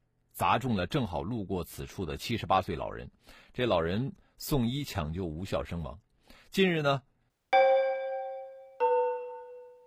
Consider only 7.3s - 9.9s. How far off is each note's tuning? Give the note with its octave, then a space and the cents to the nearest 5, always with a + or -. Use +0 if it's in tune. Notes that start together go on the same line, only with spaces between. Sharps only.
C5 +35 G5 -20
B4 +0 A5 +45